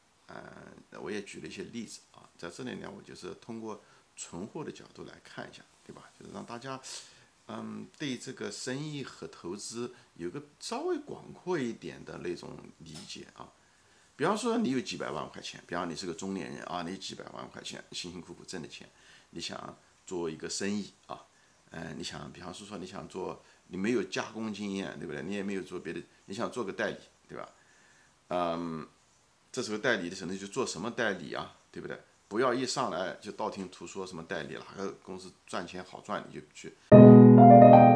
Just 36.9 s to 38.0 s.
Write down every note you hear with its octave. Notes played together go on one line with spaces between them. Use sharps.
B2 G#3 D#5
F5
D5
D#5
G5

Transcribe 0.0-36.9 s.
嗯，我也举了一些例子啊，在这里呢，我就是通过存货的角度来看一下，对吧？就是让大家，嗯，对这个生意和投资有个稍微广阔一点的那种理解啊。比方说，你有几百万块钱，比方你是个中年人啊，你几百万块钱辛辛苦苦挣的钱，你想做一个生意啊，嗯，你想，比方说说你想做，你没有加工经验，对不对？你也没有做别的，你想做个代理，对吧？嗯。这时候代理的时候，你就做什么代理啊？对不对？不要一上来就道听途说什么代理，哪个公司赚钱好赚你就去。